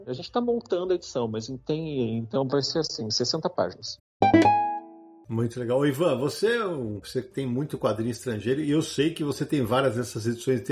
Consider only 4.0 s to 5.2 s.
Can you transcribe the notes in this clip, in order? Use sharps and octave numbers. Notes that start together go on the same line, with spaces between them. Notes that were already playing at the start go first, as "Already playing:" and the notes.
G5
E4
G#5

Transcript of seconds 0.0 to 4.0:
A gente está montando a edição, mas tem, então vai ser assim, 60 páginas.